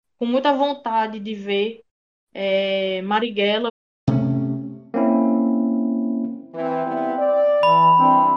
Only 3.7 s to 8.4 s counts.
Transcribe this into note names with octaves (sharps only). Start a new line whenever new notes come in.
C3 A3 C#4
A#3 C4 C#4 E4
E3 C4
G3 B3 E4
D5
E3 B5
E3 G3 C4 D4